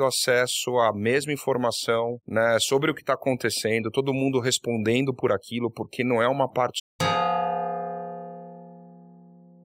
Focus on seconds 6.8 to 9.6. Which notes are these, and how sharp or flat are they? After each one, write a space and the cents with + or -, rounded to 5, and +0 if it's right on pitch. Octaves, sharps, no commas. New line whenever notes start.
F3 +0 B3 -30 G#4 +0